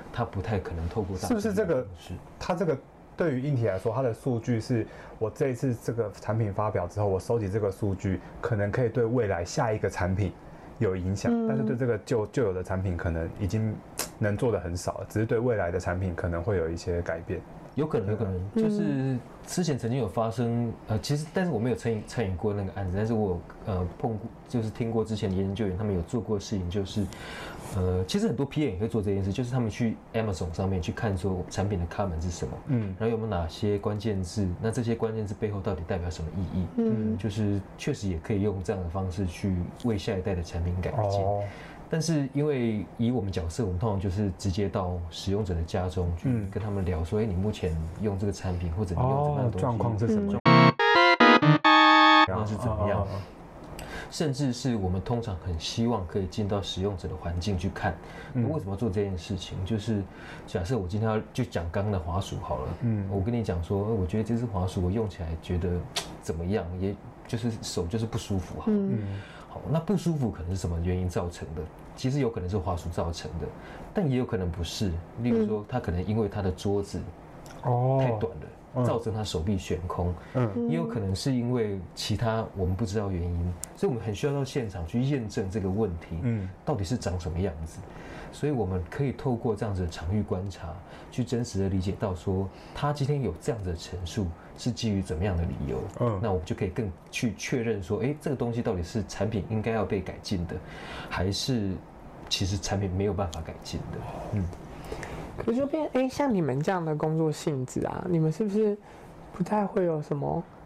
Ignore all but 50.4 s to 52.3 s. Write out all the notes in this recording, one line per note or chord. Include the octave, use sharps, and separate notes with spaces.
C3 E3 A#3 C#6
G#4 A#4
F4 C5 B5
A#3 B3 D#4 F4 G#4 B4
D3 D#3
D#4 G#5 A5 C#6